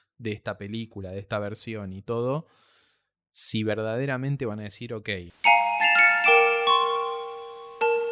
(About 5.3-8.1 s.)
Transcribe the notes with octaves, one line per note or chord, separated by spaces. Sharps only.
F5 G#5 A#5 C#7
A5 A6 C7 E7 F7
F6 A6 C#7
A#4 G5 D6 D7 E7
C6 C#6
A#4 A5